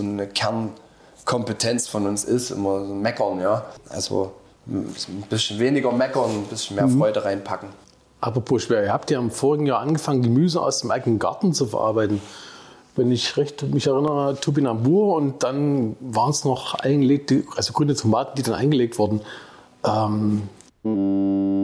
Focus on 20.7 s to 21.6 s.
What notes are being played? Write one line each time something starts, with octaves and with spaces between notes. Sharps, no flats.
A2
G2